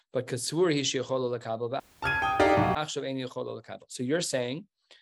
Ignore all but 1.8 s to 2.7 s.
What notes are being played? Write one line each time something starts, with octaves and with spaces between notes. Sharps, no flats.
A5 F6 G#6 D#7
G5 D#6
D#4 G4 A4 D5 F5 A#5
B1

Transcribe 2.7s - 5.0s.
So you're saying